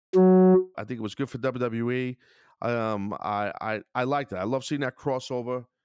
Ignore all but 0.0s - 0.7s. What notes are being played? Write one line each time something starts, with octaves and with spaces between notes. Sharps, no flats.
F#3